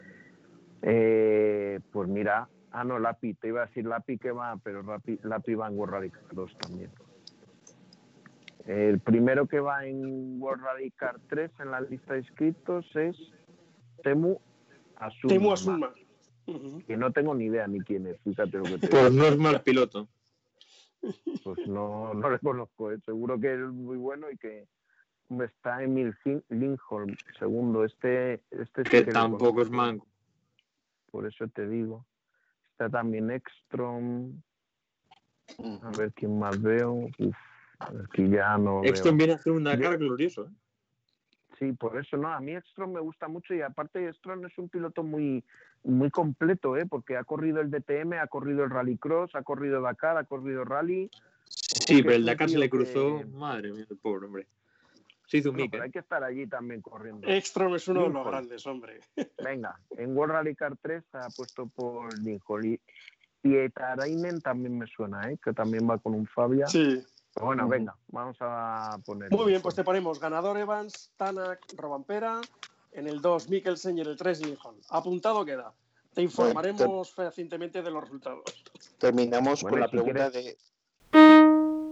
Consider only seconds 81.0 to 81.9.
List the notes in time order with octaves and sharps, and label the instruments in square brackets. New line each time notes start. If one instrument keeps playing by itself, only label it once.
[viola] D#4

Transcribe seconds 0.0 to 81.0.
Eh, pues mira, ah no, Lapi, te iba a decir Lapi que va, pero Lapi, Lapi va en World Rally Car 2 también. El primero que va en World Rally Car 3 en la lista de inscritos es Temu Asuma. Temu Asuma. Que no tengo ni idea ni quién es, fíjate lo que te Pues no es mal piloto. Pues no, no le conozco, ¿eh? seguro que es muy bueno y que está Emil Lindholm, segundo. Este, este sí Que tampoco es manco. Por eso te digo. Está también Ekstrom. A ver quién más veo. Uf, aquí ya no. veo. Viene a hacer un Yo- Dakar glorioso. ¿eh? Sí, por eso no. A mí Ekstrom me gusta mucho y aparte Ekstrom es un piloto muy, muy completo, ¿eh? porque ha corrido el DTM, ha corrido el Rallycross, ha corrido Dakar, ha corrido Rally. Sí, pero el Dakar se le cruzó. que- Madre mía, el pobre hombre. Bueno, mic, pero ¿eh? hay que estar allí también corriendo. Ekstrom es uno de los grandes, hombre. Venga, en World Rally Car 3 se ha puesto por Lincoln. Y Pietarainen también me suena, ¿eh? que también va con un Fabia. Sí. Pero bueno, venga, vamos a poner. Muy bien, pues te ponemos ganador Evans, Tanak, Robampera, en el 2 Mikkelsen y en el 3 Lincoln. Apuntado queda. Te informaremos fehacientemente de los resultados. Terminamos Bueno, con la si pregunta quieres- de.